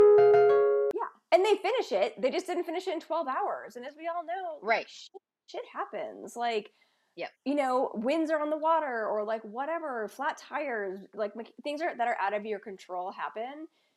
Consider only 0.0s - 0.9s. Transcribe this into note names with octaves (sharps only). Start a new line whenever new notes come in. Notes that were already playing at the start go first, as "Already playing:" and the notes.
Already playing: G#4 B4
F5
F5
C#5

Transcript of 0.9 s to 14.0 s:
Yeah. And they finish it. They just didn't finish it in 12 hours. And as we all know, Right. shit, shit happens. Like, yeah. you know, winds are on the water or like whatever, flat tires, like things are, that are out of your control happen.